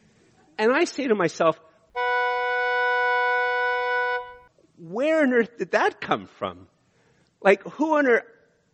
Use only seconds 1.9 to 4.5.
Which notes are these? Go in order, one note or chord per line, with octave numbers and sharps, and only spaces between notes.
B4 F#5